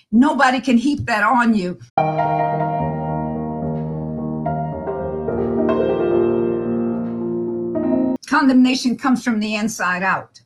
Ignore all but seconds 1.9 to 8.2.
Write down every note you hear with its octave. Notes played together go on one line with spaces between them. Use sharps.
D#3 D#5 G5
F5 A#5
D#3
F5 A#5
D#3
F5 A#5
D#2
D#3
D#3
D#2
D#3
D#3
D#2 F5 A#5
D#2
G4 C5
D#2
A#1 A#4
G4
F4
A#1 D#4 G4
C5
F3 A#4
G4
F4 A#4
A#1
F3
A#2
F3
F3
F3
A#1 D#4
C4
D#4